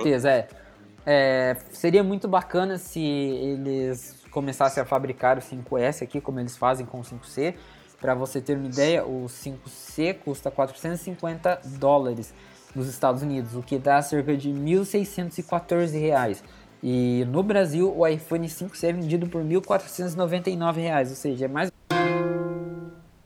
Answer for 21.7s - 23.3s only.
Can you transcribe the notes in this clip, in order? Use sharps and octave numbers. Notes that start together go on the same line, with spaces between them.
E3 F4 C5